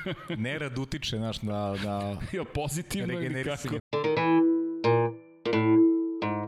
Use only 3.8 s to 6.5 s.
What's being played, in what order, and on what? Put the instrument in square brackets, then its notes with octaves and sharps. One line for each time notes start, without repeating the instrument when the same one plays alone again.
[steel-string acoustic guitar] D3
D#3
E3
A#2
A#2
A2
G#2